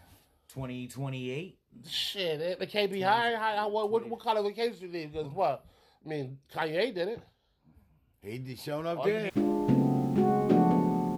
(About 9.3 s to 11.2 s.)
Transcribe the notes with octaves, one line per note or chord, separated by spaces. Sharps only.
G#3 D4 F4
C#3 F#3 A3 B3 C4
G#3 F#4
F3 F#3 A3 B3 D4 F#4
B3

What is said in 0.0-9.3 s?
twenty twenty eight? Shit, it, it can't be higher. How, how, what, what, what qualifications you need? Because what? I mean, Kanye did it. He just showing up All you there.